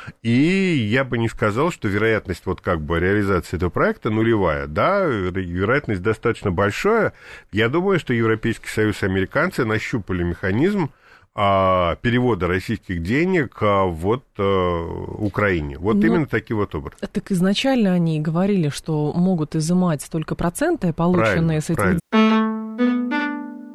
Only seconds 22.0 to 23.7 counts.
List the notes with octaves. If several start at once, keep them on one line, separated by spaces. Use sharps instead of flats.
A3
B3
D4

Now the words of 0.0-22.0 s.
и я бы не сказал, что вероятность вот как бы реализации этого проекта нулевая. Да, вероятность достаточно большая. Я думаю, что Европейский Союз и американцы нащупали механизм, перевода российских денег а, вот а, Украине. Вот ну, именно такие вот образы. Так изначально они говорили, что могут изымать только проценты, полученные правильно, с этих правильно.